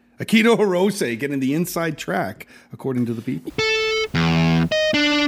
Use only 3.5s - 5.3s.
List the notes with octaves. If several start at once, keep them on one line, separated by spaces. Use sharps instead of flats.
A4
E2
D#5
D4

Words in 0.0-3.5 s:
Akito Hirose getting the inside track, according to the people.